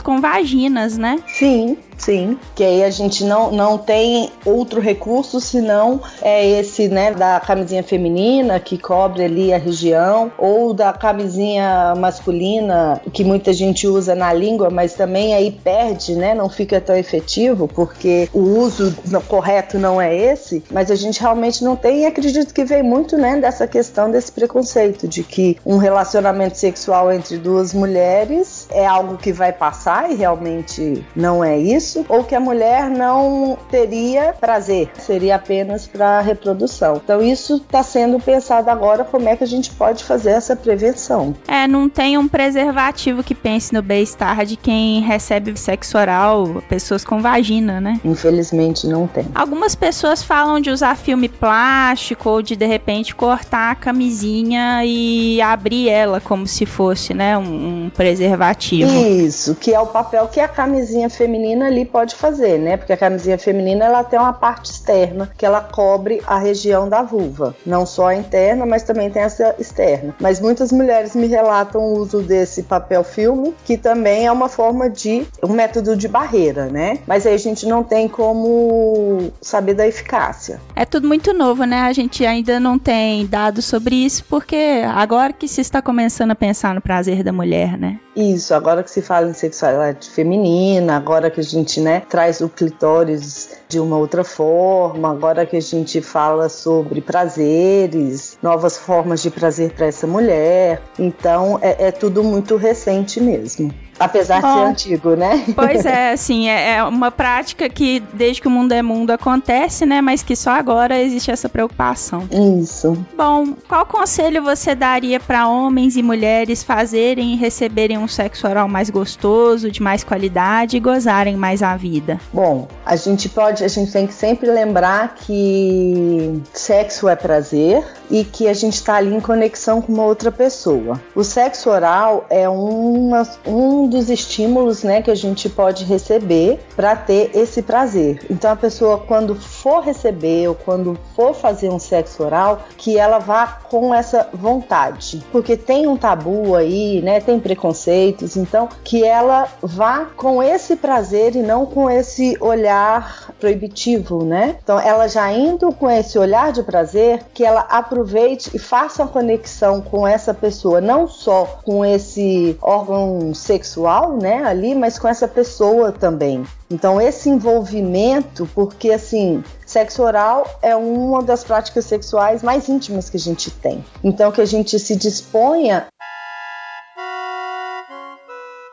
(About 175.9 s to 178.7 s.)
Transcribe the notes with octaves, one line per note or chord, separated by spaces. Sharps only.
F5 G#5 A5 B5
F#4 F5 B5
C#4 C6
B4 E6